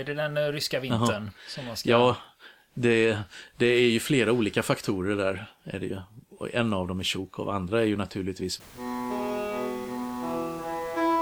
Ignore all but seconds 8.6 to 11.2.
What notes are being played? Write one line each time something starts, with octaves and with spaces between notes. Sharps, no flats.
B2
G#3
B2
B2
E3
E3
E4